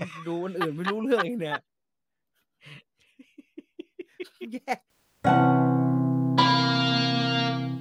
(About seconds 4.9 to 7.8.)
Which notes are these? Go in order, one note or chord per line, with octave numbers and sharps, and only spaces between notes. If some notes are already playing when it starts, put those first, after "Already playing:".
C3 E3 C#4 E4 F#5 A5
A#3 B5